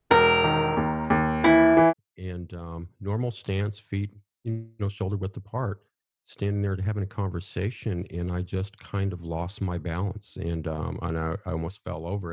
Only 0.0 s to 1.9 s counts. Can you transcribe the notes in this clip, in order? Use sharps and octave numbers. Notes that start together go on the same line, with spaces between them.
E1 A#4
D#3
D#2
D#2
E3 E4
E3